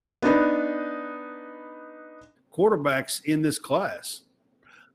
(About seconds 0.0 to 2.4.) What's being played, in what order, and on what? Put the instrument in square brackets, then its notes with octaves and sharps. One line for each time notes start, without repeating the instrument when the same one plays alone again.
[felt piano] B3 D4 D#4 B4